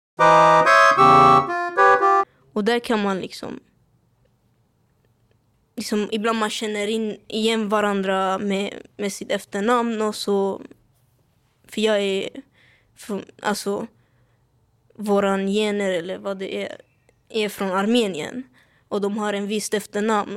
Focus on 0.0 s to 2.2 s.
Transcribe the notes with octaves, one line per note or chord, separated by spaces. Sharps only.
E3 B4 C5 D#5 A#5 D6
C#5 E5 C6 C#6 D#6 G6
E2 C#3 G4 C#6 E6
F4
G4 B4 C#5
F4 G4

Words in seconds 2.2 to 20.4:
Och där kan man liksom... liksom ibland man känner in, igen varandra med, med sitt efternamn och så... För jag är... För, alltså, våran gener eller vad det är, är från Armenien. Och de har en visst efternamn.